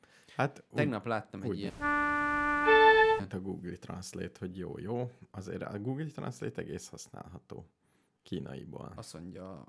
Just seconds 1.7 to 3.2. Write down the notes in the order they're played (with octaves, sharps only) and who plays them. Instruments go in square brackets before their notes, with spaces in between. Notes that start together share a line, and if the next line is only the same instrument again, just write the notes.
[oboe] D4
[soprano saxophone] A4 [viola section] A5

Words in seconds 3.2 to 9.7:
mint a Google Translate, hogy jó, jó. Azért a Google Translate egész használható kínaiból. Azt mondja